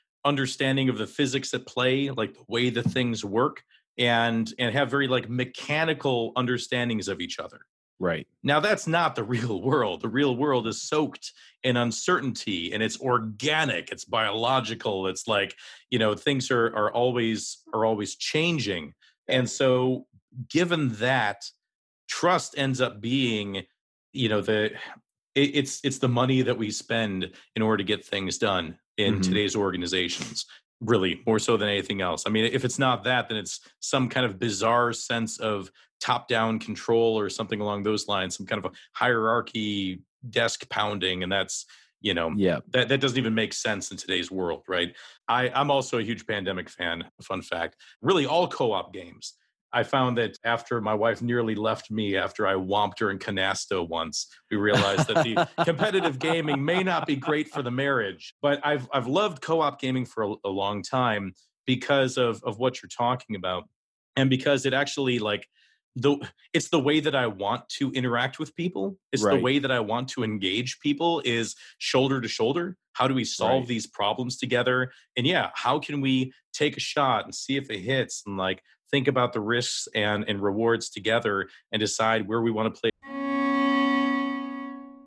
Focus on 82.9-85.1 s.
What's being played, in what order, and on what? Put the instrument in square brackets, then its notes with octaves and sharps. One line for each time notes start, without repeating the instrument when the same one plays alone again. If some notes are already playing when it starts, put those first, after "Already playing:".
[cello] B3 C#4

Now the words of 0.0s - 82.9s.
understanding of the physics at play like the way the things work and and have very like mechanical understandings of each other right now that's not the real world the real world is soaked in uncertainty and it's organic it's biological it's like you know things are are always are always changing and so given that trust ends up being you know the it, it's it's the money that we spend in order to get things done in mm-hmm. today's organizations really more so than anything else. I mean, if it's not that, then it's some kind of bizarre sense of top down control or something along those lines, some kind of a hierarchy desk pounding. And that's, you know, yeah, that, that doesn't even make sense in today's world, right? I, I'm also a huge pandemic fan, fun fact. Really, all co op games. I found that after my wife nearly left me after I whomped her in Canasta once, we realized that the competitive gaming may not be great for the marriage. But I've I've loved co-op gaming for a, a long time because of of what you're talking about, and because it actually like the it's the way that I want to interact with people. It's right. the way that I want to engage people is shoulder to shoulder. How do we solve right. these problems together? And yeah, how can we take a shot and see if it hits and like think about the risks and, and rewards together and decide where we want to play